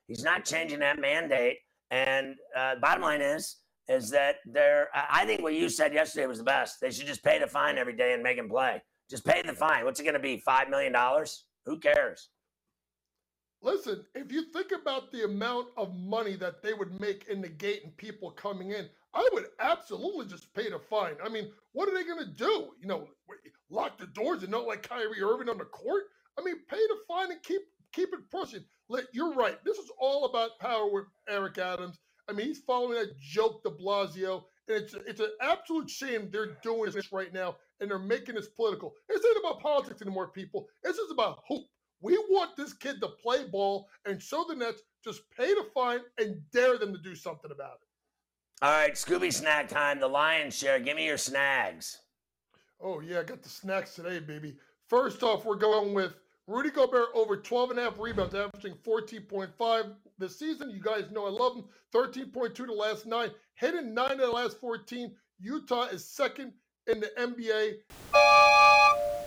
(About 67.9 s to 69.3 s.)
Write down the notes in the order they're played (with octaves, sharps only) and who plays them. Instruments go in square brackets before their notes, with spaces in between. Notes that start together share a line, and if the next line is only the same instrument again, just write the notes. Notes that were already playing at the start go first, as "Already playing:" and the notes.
[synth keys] D5 F5 [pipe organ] G#5 [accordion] D6